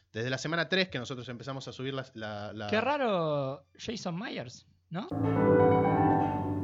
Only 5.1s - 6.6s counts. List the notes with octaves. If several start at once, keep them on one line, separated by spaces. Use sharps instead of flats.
A1
A4
G2 D#3 G3 B4
B4
A1 F#5
F#5
G2 D#3 G3 G5
A5
G1
G2 F#3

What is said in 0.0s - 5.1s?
Desde la semana 3 que nosotros empezamos a subir la, la- Qué raro Jason Myers, ¿no?